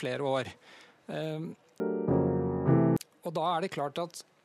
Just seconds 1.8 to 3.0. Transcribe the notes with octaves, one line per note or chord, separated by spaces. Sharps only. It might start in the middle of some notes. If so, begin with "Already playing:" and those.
Already playing: F#3 A3 D4 G4 A#4
F2 C#3 F#3 A#3 C#4
C3 E3 A3